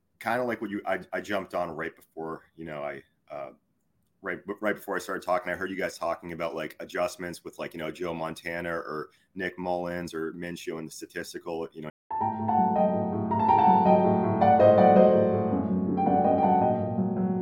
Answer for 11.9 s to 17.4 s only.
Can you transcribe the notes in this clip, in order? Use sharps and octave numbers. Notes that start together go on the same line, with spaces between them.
A5
A2 G5 A#5
A2
F#5 A5
F#3
F#3 D#5 G5
A2
A2
A2 A#5
A5
A2 G5 A#5
F#5 A5
F#3
F#3 D#5 G5
A2
A2
A2 D5 F#5
A2 C5 D#5
F#3 D5 F#5
F#3 C5 D#5
A2
A2
F#2
F#3
D3
G5
F#2 D5 F#5
F#2 D#5 G5
G5
F#3 F#5 A5
A#2 D#5 G5
A#2
F#3
F#3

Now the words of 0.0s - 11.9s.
kind of like what you I, I jumped on right before you know i uh right right before i started talking i heard you guys talking about like adjustments with like you know joe montana or nick Mullens or minshew and the statistical you know